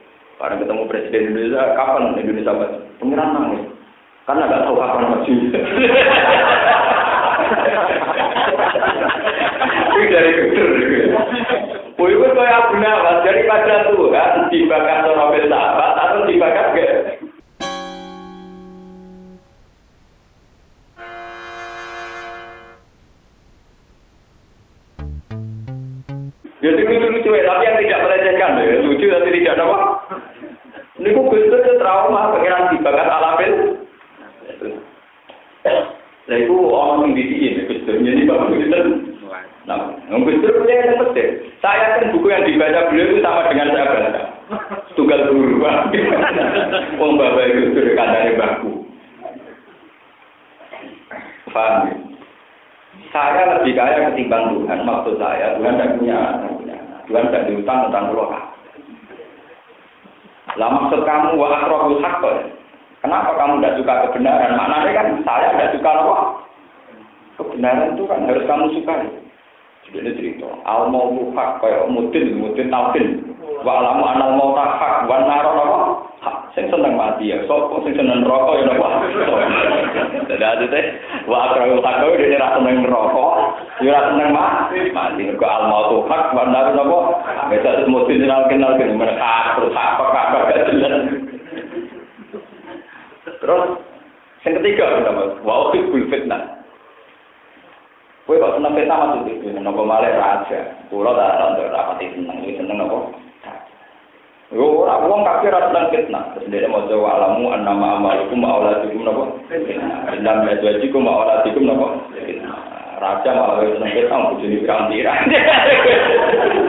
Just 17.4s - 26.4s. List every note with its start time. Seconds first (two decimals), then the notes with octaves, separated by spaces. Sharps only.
17.61 F#3 C#4 E4 C#5 G5
20.98 A#2 F#3 A#3 F4
24.99 D2
25.31 A2
25.68 C3
26.09 C#3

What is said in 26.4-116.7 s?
Ya itu lucu-lucu ya, tapi yang tidak melecehkan ya, lucu tapi tidak apa. Ini kok Gus Dur trauma, pengiran dibakar alapil. Nah itu orang yang didiin, Gus Dur, jadi bapak Gus. Nah, yang. Saya kan buku yang dibaca beliau itu sama dengan saya baca. Tunggal guru, Wong bapak Gus Dur kandangnya baku. Paham ya? Saya lebih kaya ketimbang Tuhan. Maksud saya, Tuhan tidak punya. Tuhan tidak diutang utang pulau Lah maksud kamu wa akrahul haqq. Kenapa kamu tidak suka kebenaran? Maknanya kan saya tidak suka apa? Kebenaran itu kan harus kamu sukai. Jadi cerita, al mau hak kayak mudin, mudin tauhid. Wa alamu anal mau hak, wa naro? Hak. Sing seneng mati ya, so sing seneng rokok ya apa? Jadi ada teh, wa akrahu hak kau dia rasa seneng rokok, dia rasa seneng mati. Mati ke al mau hak, wa naro apa? Biasa itu mudin kenal kenal kenal mereka terus apa apa jelas. Terus, yang ketiga, wa ukibul fitnah. Kowe kok seneng peta maksud itu, napa malah raja. Kula tak ora rapati seneng, seneng napa? Yo ora wong kafir ora seneng fitnah. Terus dia mau jawab alamu annama amalukum auladikum napa? Dan majwajikum auladikum napa? Raja malah seneng fitnah bojone pirang-pirang.